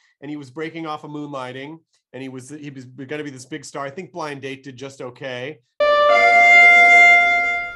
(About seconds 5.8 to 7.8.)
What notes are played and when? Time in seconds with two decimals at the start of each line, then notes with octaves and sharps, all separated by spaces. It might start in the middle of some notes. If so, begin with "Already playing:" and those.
Already playing: D5
6.11 F5